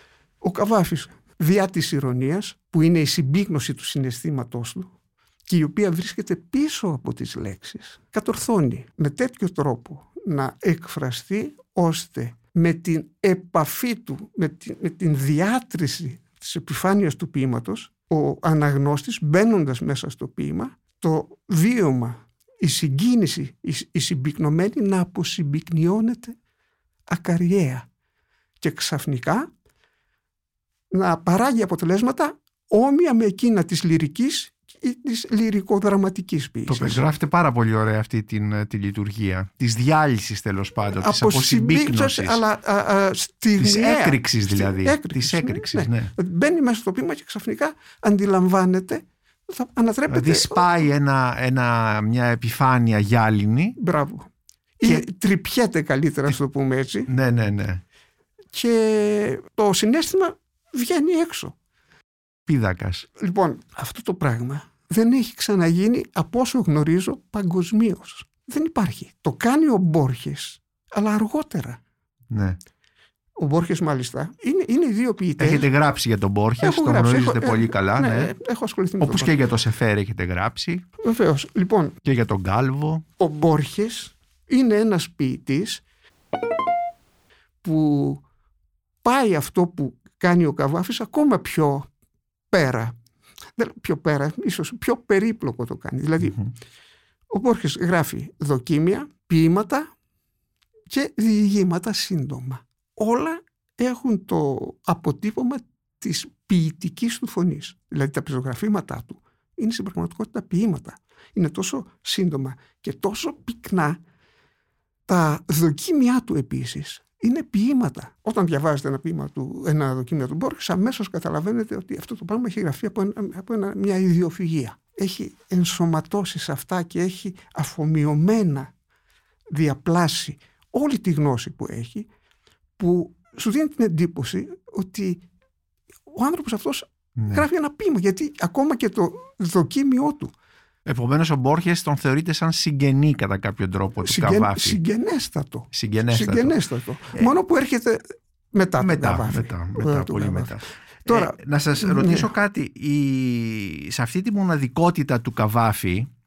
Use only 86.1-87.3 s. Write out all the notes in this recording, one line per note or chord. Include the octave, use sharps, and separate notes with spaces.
F#5
A#4
E5
C6
F5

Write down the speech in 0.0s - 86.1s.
ο Καβάφης διά της ηρωνίας, που είναι η συμπύκνωση του συναισθήματός του, και η οποία βρίσκεται πίσω από τις λέξεις κατορθώνει με τέτοιο τρόπο να εκφραστεί ώστε με την επαφή του, με την, με την διάτρηση της επιφάνειας του ποίηματος ο αναγνώστης μπαίνοντας μέσα στο ποίημα το βίωμα, η συγκίνηση, η, η συμπυκνωμένη να αποσυμπυκνιώνεται ακαριέα και ξαφνικά να παράγει αποτελέσματα όμοια με εκείνα της λυρικής ή της λυρικοδραματικής ποιήσης. Το περιγράφετε πάρα πολύ ωραία αυτή την, ε, τη λειτουργία της διάλυσης τέλος πάντων, της αποσυμπίκνωσης. Αλλά α, α, της έκρηξης δηλαδή. Έκρηξης, της έκρηξης, ναι. ναι. Μπαίνει μέσα στο πείμα και ξαφνικά αντιλαμβάνεται θα ανατρέπεται. Δηλαδή σπάει ένα, ένα, μια επιφάνεια γυάλινη. Μπράβο. Και... Ή τρυπιέται καλύτερα, να το πούμε έτσι. Ναι, ναι, ναι. Και το συνέστημα βγαίνει έξω. Πίδακας. Λοιπόν, αυτό το πράγμα δεν έχει ξαναγίνει από όσο γνωρίζω παγκοσμίως. Δεν υπάρχει. Το κάνει ο Μπόρχες, αλλά αργότερα. Ναι. Ο Μπόρχες μάλιστα είναι, είναι οι δύο ποιητές. Έχετε γράψει για τον Μπόρχες, τον γνωρίζετε έχω, πολύ καλά. Ναι, ναι. έχω ασχοληθεί με Όπως και για το Σεφέρ έχετε γράψει. Βεβαίως. Λοιπόν, και για τον Κάλβο. Ο Μπόρχες είναι ένας ποιητής